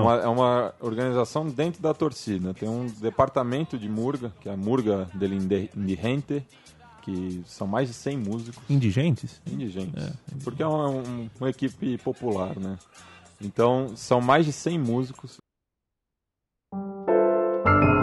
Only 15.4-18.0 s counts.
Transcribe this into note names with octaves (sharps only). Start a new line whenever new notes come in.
G3
F4 A4 B4 C5 E5
G1 G2 D4 E6 F6 C7
A#1 C3 G#4 D#7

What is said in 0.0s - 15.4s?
uma, é uma organização dentro da torcida. Tem um departamento de Murga, que é a Murga del Indigente, que são mais de 100 músicos Indigentes? indigentes. Porque é uma, um- uma equipe popular, né? Então, são mais de 100 músicos.